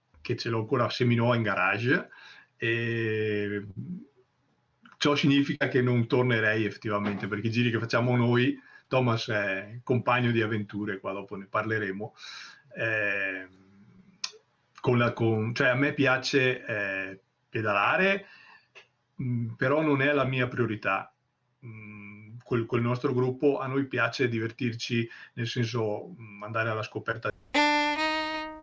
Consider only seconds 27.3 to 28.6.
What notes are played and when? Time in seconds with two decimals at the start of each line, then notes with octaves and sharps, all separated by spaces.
27.54 D4
27.98 D#4